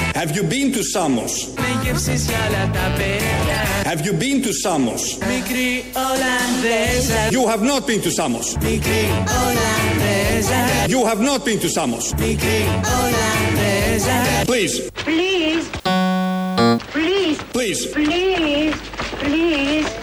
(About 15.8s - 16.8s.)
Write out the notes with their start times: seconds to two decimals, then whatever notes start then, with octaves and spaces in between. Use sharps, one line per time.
15.86 F#3
16.58 A#2